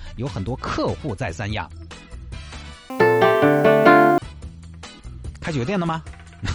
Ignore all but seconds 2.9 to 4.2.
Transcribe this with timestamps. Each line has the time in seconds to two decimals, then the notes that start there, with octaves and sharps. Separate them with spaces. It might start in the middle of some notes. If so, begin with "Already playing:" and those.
Already playing: C4
3.00 A#2 A4
3.21 A3 C4 G4
3.42 D3
3.64 A3 D4
3.85 D3 F4